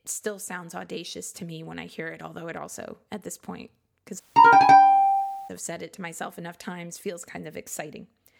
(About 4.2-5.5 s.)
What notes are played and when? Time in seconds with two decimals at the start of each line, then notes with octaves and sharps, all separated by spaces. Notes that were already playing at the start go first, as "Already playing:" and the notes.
4.36 A#5
4.44 A#4
4.52 G5
4.61 G#5
4.69 G5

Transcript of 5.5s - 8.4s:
I've said it to myself enough times, feels kind of exciting.